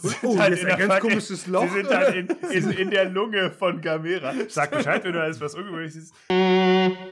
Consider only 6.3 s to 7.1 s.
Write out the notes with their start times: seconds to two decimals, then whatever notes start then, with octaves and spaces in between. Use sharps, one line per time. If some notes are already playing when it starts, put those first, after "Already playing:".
Already playing: F#3